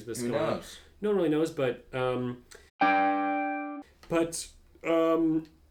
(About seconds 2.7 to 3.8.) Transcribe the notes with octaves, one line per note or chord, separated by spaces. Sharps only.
D4 D5 G5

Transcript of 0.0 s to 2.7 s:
of This who going on. No one really knows, but um,